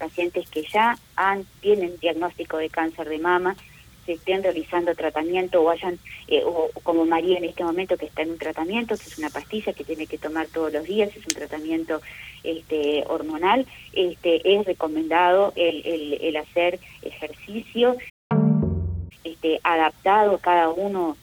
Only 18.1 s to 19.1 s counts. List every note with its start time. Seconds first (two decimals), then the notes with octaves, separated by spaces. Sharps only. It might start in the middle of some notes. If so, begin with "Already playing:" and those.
18.31 D#3 G3 A3
18.62 C2 F2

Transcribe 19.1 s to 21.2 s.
este, adaptado cada uno